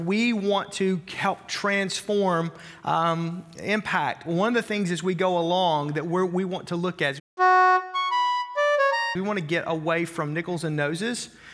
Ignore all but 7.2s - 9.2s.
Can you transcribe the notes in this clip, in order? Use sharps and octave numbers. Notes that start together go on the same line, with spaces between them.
F#4
C#6
B5
D5
C#5
A#5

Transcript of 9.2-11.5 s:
we want to get away from nickels and noses